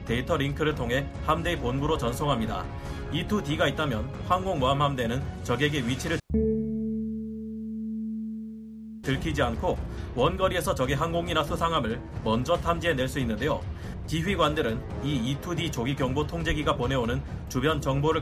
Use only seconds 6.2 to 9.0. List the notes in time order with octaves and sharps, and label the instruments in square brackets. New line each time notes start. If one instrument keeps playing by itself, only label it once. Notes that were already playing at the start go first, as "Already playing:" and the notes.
[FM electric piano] D2 A3